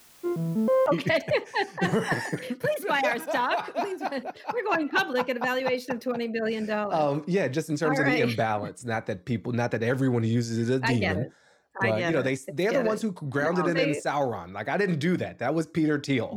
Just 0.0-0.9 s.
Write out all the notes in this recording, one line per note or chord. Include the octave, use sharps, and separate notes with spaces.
F4
E3
A3
C5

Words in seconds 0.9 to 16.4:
Okay. Please buy our stock. Please, we're going public at a valuation of $20 billion. Um, yeah, just in terms All of right. the imbalance. Not that people, not that everyone uses it as a demon. But you know, they they're the ones who grounded no, it they, in Sauron. Like I didn't do that. That was Peter Thiel.